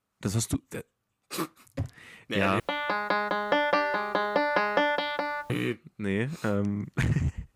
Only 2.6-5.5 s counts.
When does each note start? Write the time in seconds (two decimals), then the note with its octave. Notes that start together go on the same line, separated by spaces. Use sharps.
2.69 D4
2.90 G#3
3.10 G#3
3.31 G#3
3.52 D4
3.73 D4 G4
3.94 G#3
4.15 G#3
4.36 D4
4.56 G#3
4.77 D4
4.98 D4
5.19 D4